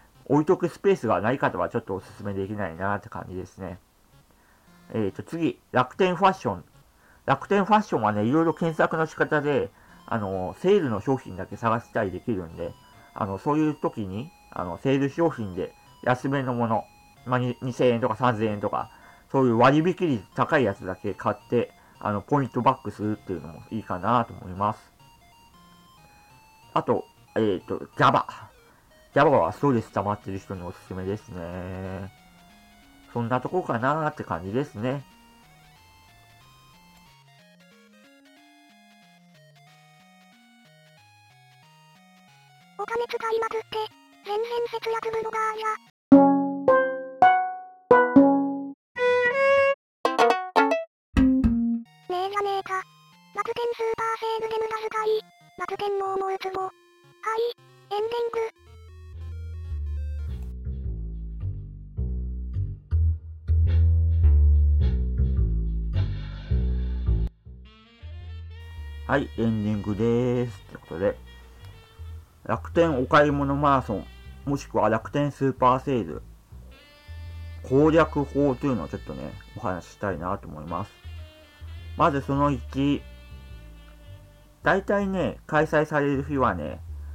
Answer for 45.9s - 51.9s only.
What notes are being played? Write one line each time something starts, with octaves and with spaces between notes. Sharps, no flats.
C#4
C5
F#5
B4
C#4
B4
C#5
C4 E4
A#3 B3 F#4
F#4
C#4 A4 G5
E5
C4
A#3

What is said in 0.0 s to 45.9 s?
置いとくスペースがない方はちょっとおすすめできないなって感じですね。えっ、ー、と、次、楽天ファッション。楽天ファッションはね、いろいろ検索の仕方で、あの、セールの商品だけ探したりできるんで、あの、そういう時に、あの、セール商品で安めのもの、まあ、2000円とか3000円とか、そういう割引率高いやつだけ買って、あの、ポイントバックするっていうのもいいかなと思います。あと、えっ、ー、と、Java。Java はストレス溜まってる人におすすめですね。そんなとこかなーって感じですね。お金使いまくって、全然節約ブロガーや、